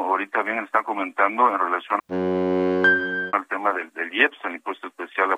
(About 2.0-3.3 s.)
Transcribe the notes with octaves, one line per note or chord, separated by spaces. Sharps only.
F#2
G6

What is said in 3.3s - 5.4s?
al tema del, IEPS, el impuesto especial a